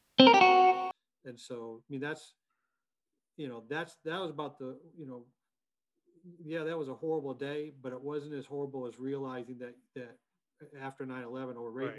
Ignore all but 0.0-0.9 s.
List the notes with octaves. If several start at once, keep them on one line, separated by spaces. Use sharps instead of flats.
C4
A#4
G4
F#4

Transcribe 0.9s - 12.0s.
And so, I mean, that's, you know, that's that was about the, you know, yeah, that was a horrible day, but it wasn't as horrible as realizing that that after 9/11 or right, right.